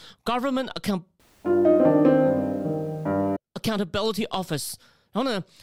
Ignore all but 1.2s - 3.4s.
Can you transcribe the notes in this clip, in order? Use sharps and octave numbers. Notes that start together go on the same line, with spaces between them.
G2 F4
D#4
C4
D#3 D4
C4
G2
D#3
G2